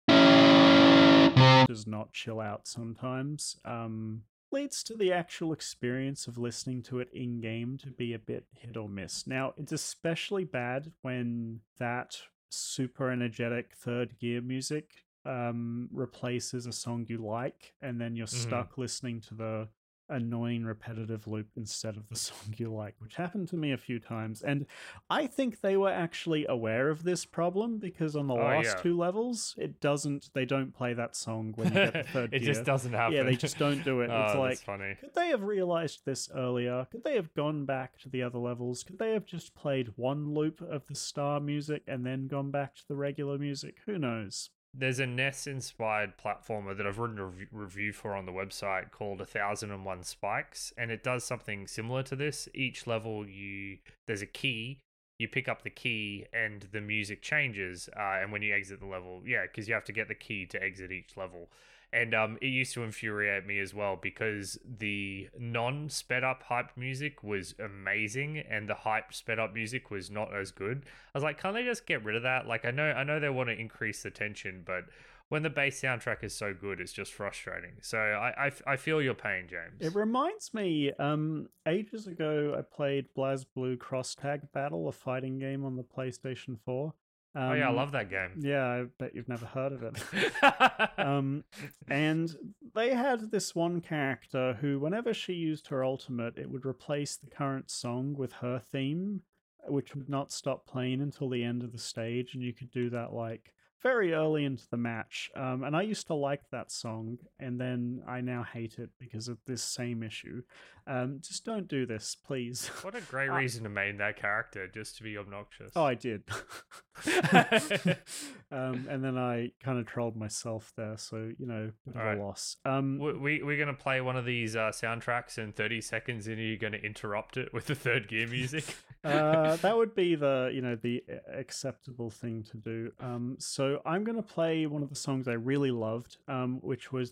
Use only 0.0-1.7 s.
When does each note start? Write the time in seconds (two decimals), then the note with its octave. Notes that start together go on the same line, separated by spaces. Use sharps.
0.09 C#4 E4
1.37 C3 C4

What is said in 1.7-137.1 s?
does not chill out sometimes, um, leads to the actual experience of listening to it in game to be a bit hit or miss. Now, it's especially bad when that super energetic third gear music um, replaces a song you like, and then you're Mhm. stuck listening to the annoying repetitive loop instead of the song you like, which happened to me a few times. And I think they were actually aware of this problem because on the Oh, last yeah. two levels, it doesn't, they don't play that song when you get the third it just doesn't happen Yeah, they just don't do it. oh, it's like, funny could they have realized this earlier? Could they have gone back to the other levels? Could they have just played one loop of the star music and then gone back to the regular music? Who knows? There's a NES inspired platformer that I've written a rev- review for on the website called A 1001 Spikes, and it does something similar to this. Each level, you there's a key, you pick up the key, and the music changes. Uh, and when you exit the level, yeah, because you have to get the key to exit each level. And um, it used to infuriate me as well because the non sped up hyped music was amazing, and the hype sped up music was not as good. I was like, can't they just get rid of that? Like, I know, I know they want to increase the tension, but when the base soundtrack is so good, it's just frustrating. So I, I, I feel your pain, James. It reminds me, um, ages ago I played BlazBlue Cross Tag Battle, a fighting game on the PlayStation 4. Um, oh yeah, I love that game. Yeah, I bet you've never heard of it. um, and they had this one character who, whenever she used her ultimate, it would replace the current song with her theme, which would not stop playing until the end of the stage. And you could do that like very early into the match. Um, and I used to like that song, and then I now hate it because of this same issue. Um, just don't do this, please. what a great I- reason to main that character, just to be obnoxious. Oh, I did. um, and then I kind of trolled myself there, so you know, bit of Alright. a loss. Um, We, we, we're going to play one of these uh, soundtracks in 30 seconds and you're going to interrupt it with the third gear music. uh, that would be the you know the acceptable thing to do. Um, so I'm going to play one of the songs I really loved, um, which was